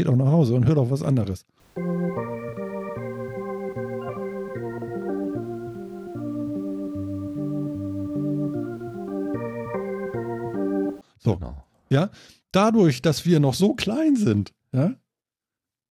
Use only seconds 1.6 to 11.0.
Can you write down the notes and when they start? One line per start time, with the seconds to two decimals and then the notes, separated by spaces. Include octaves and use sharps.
1.76 F3 G4 C5
2.16 A#2 A#4 D5
2.56 G3 A#4 D5
2.96 A#2 G4 C5
3.37 G3
3.76 A#2 G4 C5
4.01 F5
4.09 D5
4.15 G3 G4 C5
4.55 A#2 F4 A#4
4.82 F4 A#4
4.95 G3
5.02 A#4
5.08 D4 G4
5.27 G4
5.35 A#2 F4
5.75 G3
6.15 A#2 D4
6.55 G3
6.95 G2
7.35 D3 G3
7.75 G2
8.15 D3 G3
8.54 A#2 F4
8.81 F4
8.94 G3
9.08 D4 G4
9.34 A#2 A#4 D5
9.74 G3 G4 C5
10.13 A#2 F4 A#4
10.54 G3 D4 G4